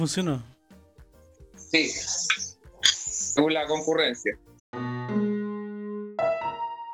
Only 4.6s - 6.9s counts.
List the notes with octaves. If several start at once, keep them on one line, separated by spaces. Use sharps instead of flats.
B2
G#3
E5
A#5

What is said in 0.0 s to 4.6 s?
funcionó. Sí. Según la concurrencia.